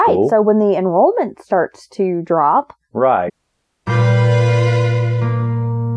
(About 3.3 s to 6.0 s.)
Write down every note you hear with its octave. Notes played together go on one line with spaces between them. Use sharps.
A#2 G3 F4 B4 G6
A#3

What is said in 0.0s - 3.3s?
right. school. So when the enrollment starts to drop, right.